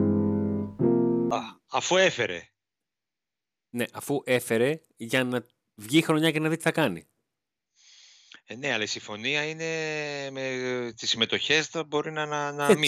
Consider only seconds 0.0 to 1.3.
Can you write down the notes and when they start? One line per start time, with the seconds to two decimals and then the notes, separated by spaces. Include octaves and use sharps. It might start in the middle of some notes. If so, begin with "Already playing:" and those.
Already playing: G2 E3 G#3 C4
0.79 C3 F3 A#3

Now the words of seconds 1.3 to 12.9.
αφού έφερε. Ναι, αφού έφερε για να βγει χρονιά και να δει τι θα κάνει. Ε, ναι, αλλά η συμφωνία είναι με τις συμμετοχές θα μπορεί να, να, να μείνει.